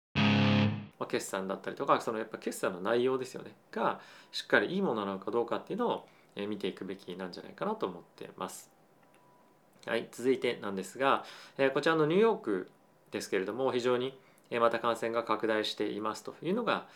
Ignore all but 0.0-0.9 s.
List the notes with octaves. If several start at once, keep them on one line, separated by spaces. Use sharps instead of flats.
G#2 C#3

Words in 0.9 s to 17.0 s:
決算だったりとかそのやっぱ決算の内容ですよねがしっかりいいものなのかどうかっていうのを見ていくべきなんじゃないかなと思ってます。はい、続いてなんですが、えこちらのニューヨークですけれども非常にまた感染が拡大していますというのが、